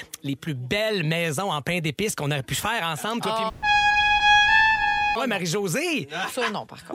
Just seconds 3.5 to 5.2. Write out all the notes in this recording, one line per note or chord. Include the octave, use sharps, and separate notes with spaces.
G#5
G#5
G#5
A5
G#5